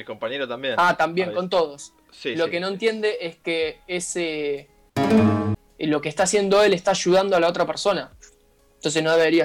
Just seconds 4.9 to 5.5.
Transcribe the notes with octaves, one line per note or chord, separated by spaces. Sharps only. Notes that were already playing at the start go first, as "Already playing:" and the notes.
C#3
G3
A3
G#2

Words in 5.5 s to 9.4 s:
eh, lo que está haciendo él está ayudando a la otra persona. Entonces no debería